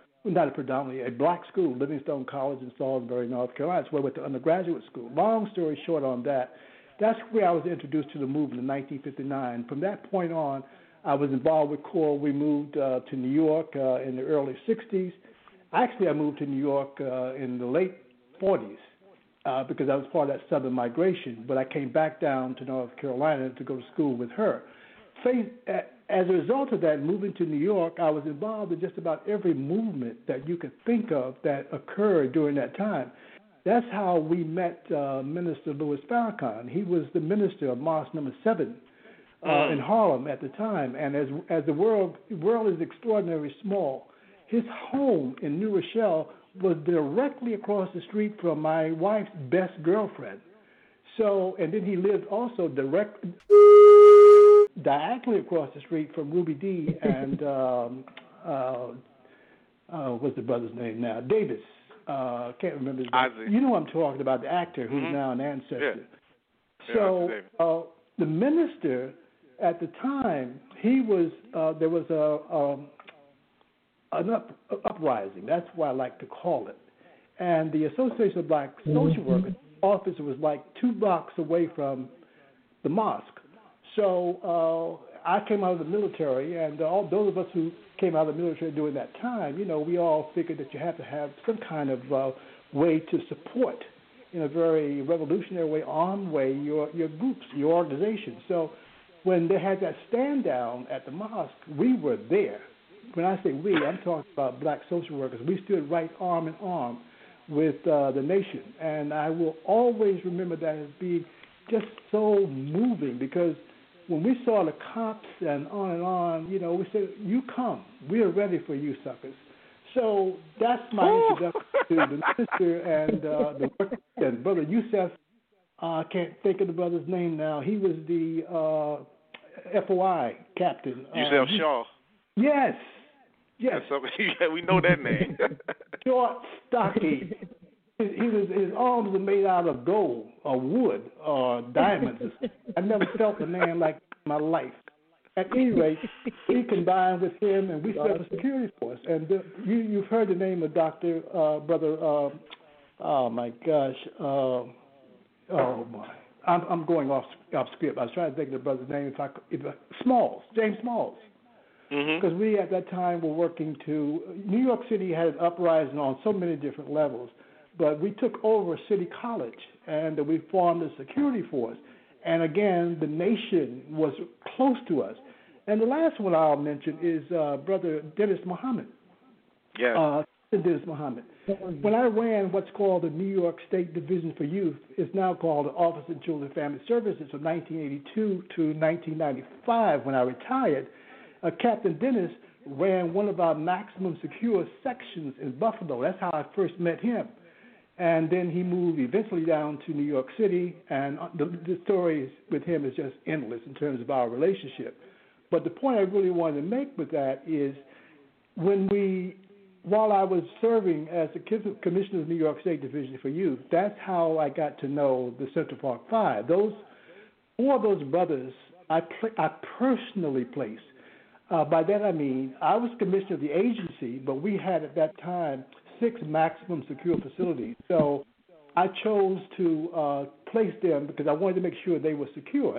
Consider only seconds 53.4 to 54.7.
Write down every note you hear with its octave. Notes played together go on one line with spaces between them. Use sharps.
G#4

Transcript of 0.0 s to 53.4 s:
not a predominantly, a black school, Livingstone College in Salisbury, North Carolina. That's where I went to undergraduate school. Long story short on that, that's where I was introduced to the movement in 1959. From that point on, I was involved with CORE. We moved uh, to New York uh, in the early 60s. Actually, I moved to New York uh, in the late 40s uh, because I was part of that southern migration. But I came back down to North Carolina to go to school with her. Faith, as a result of that, moving to New York, I was involved in just about every movement that you could think of that occurred during that time. That's how we met uh, Minister Louis Farrakhan. He was the minister of Mosque Number Seven uh, mm. in Harlem at the time, and as as the world world is extraordinarily small, his home in New Rochelle was directly across the street from my wife's best girlfriend. So, and then he lived also direct,